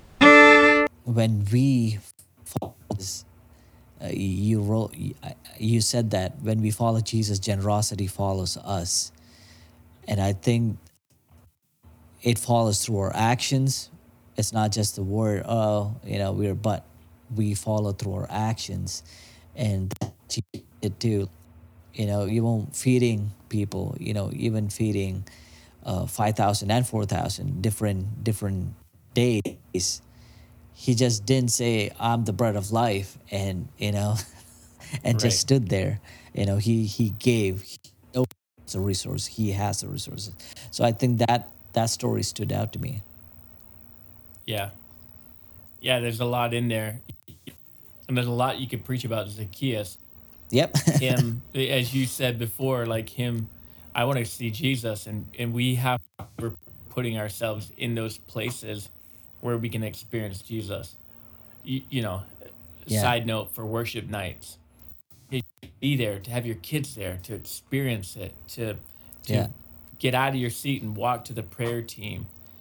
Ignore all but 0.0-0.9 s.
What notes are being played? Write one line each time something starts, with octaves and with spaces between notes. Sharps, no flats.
D4 A4